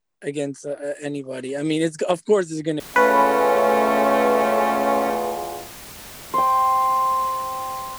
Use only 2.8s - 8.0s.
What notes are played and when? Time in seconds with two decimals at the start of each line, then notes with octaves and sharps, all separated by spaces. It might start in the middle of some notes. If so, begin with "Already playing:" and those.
2.96 E2 G#3 A3 C#4 F4 B4
6.34 C5 G5